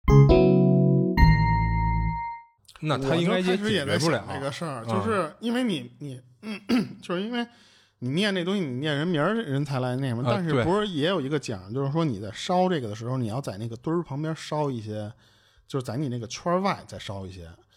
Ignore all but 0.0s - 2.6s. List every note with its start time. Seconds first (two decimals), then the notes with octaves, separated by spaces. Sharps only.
0.08 C#2 C#3 G#4 C6
0.29 C#3 F#3 B3 E4
1.17 A1 D#3 A#5 C7